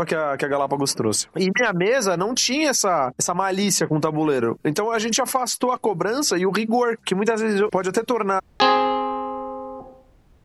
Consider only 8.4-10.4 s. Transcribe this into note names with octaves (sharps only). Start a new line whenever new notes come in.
C4 G#4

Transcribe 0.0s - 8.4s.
que a, que a Galápagos trouxe. E minha mesa não tinha essa, essa malícia com o tabuleiro. Então a gente afastou a cobrança e o rigor, que muitas vezes pode até tornar